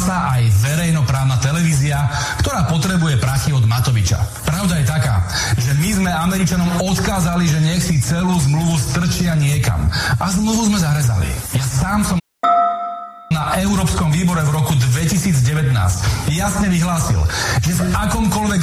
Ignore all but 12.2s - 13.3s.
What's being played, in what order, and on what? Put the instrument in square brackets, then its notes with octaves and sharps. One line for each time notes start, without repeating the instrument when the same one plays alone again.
[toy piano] F5 D#6 E6